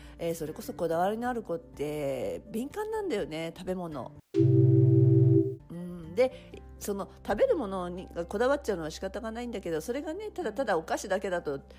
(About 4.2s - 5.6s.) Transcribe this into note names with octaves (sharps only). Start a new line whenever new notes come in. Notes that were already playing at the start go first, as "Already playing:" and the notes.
A2 C3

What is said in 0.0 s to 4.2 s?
えー、それこそこだわりのある子って敏感なんだよね食べ物。